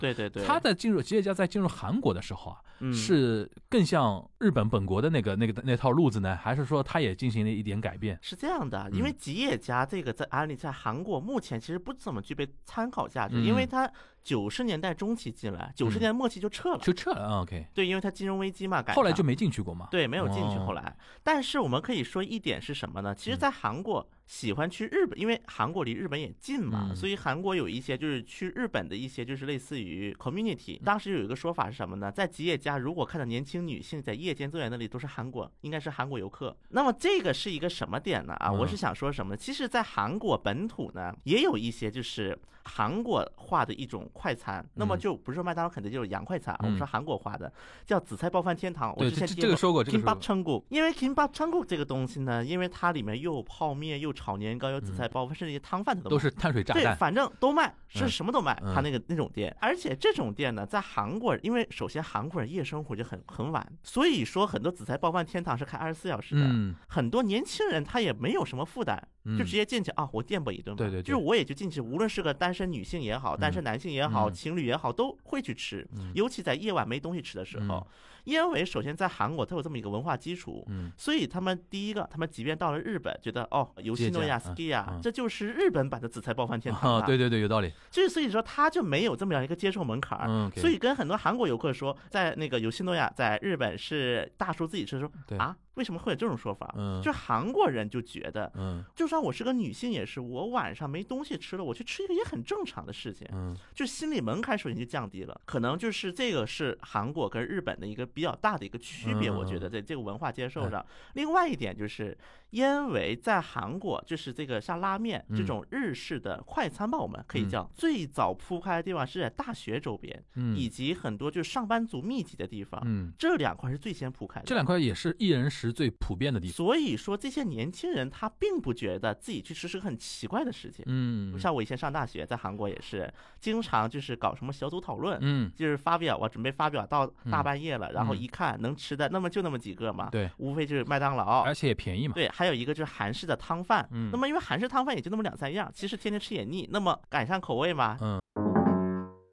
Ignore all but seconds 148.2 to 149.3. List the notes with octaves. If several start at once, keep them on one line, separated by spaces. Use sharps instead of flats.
G#2
F#2
F2
F#2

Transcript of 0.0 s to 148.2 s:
对对对，他在进入吉野家在进入韩国的时候啊，嗯是更像日本本国的那个那个那套路子呢，还是说他也进行了一点改变？是这样的，因为吉野家这个在安利在韩国目前其实不怎么具备参考价值，嗯因为它九十年代中期进来，九十年代末期就撤了。就撤了啊，OK，对，因为它金融危机嘛，改后来就没进去过嘛。对没有进去。哦后来，但是我们可以说一点是什么呢？其实，在韩通过。喜欢去日本，因为韩国离日本也近嘛，嗯所以韩国有一些就是去日本的一些就是类似于 community。当时有一个说法是什么呢？在吉野家如果看到年轻女性在夜间坐在那里，都是韩国，应该是韩国游客。那么这个是一个什么点呢？啊，嗯我是想说什么呢？其实，在韩国本土呢，也有一些就是韩国化的一种快餐，那么就不是说麦当劳、肯德基就是洋快餐，我们说韩国化的叫紫菜包饭天堂。我之前听过这个说过这个说 kimbap 过称骨，因为 kimbap 称骨这个东西呢，因为它里面又有泡面，又炒年糕，有紫菜包饭，甚至于汤饭它都是碳水炸弹对，弹。反正都卖，是嗯什么都卖。嗯他那个那种店，而且这种店呢，在韩国，因为首先韩国人夜生活就很很晚，所以说很多紫菜包饭天堂是开二十四小时的。嗯，很多年轻人他也没有什么负担，嗯就直接进去啊，我垫吧一顿吧。对对对就是我也就进去，无论是个单身女性也好，单身男性也好，嗯情侣也好，都会去吃。嗯尤其在夜晚没东西吃的时候嗯，因为首先在韩国它有这么一个文化基础，嗯所以他们第一个，他们即便到了日本，觉得哦，游戏诺亚接 ski 嗯啊，这就是日本版的紫菜包饭天堂啊，啊。对对对，有道理。就是所以说他就没有这么样一个接受门槛儿。嗯所以跟很多韩国游客说，在那个有西诺亚在日本是大叔自己吃，说对啊，为什么会有这种说法？嗯就韩国人就觉得，嗯就算我是个女性也是，我晚上没东西吃了，我去吃一个也很正常的事情。嗯就心理门槛首先就降低了，可能就是这个是韩国跟日本的一个比较大的一个区别，嗯我觉得在这个文化接受上。另外一点就是，因为在韩国，就是这个像拉面嗯这种日式的快餐吧，我们可以叫最早铺开的地方是在大学周边，嗯以及很多就是上班族密集的地方，嗯，这两块是最先铺开的。这两块也是一人食最普遍的地方。所以说，这些年轻人他并不觉得自己去吃是个很奇怪的事情。嗯。像我以前上大学，在韩国也是经常就是搞什么小组讨论，嗯，就是发表，我准备发表到大半夜了，然后一看能吃的，那么就那么几个嘛，对，无非就是麦当劳而。且也便宜嘛。对，还有一个就是韩式的汤饭，嗯。那么因为韩式汤饭也就那么两三样，其实天天吃也腻，那么改善口味嘛，嗯。